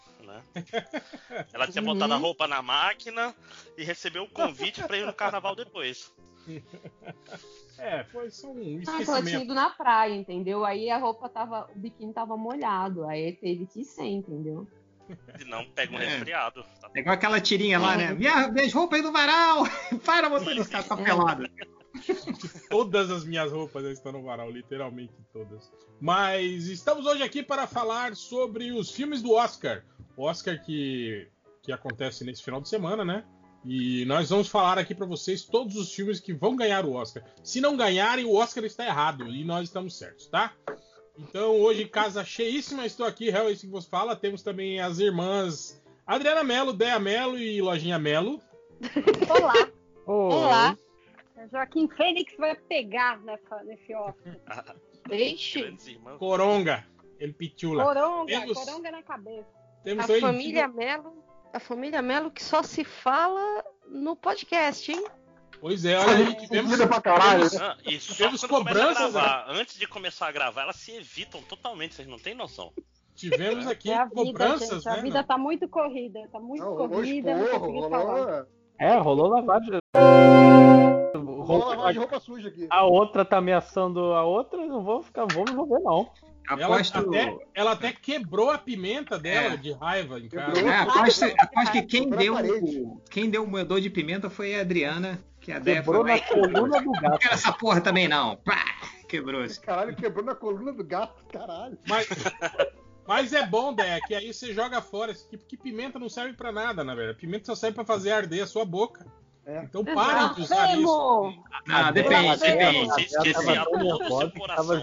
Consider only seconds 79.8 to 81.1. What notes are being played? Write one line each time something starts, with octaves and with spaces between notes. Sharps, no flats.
C3 C4 F4 C5 C#5 F5